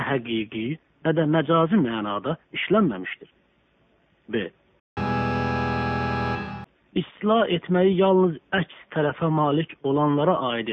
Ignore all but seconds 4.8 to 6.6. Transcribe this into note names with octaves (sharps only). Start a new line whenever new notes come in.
E2 B2 G3 G#3 G#5 E6